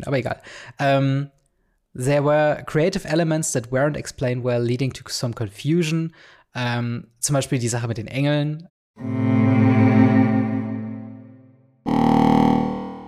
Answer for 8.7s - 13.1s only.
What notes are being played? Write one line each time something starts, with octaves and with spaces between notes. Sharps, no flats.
A2 C3
D#1